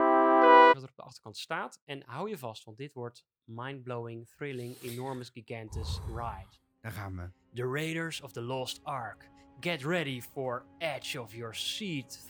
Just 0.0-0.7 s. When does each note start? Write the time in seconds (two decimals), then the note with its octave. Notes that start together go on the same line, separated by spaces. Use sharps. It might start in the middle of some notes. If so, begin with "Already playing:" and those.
Already playing: C4 E4 G4
0.43 B4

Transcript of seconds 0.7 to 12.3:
wat er op de achterkant staat. En hou je vast, want dit wordt mind-blowing, thrilling, enormous, gigantus ride. Daar gaan we. The Raiders of the Lost Ark. Get ready for edge of your seat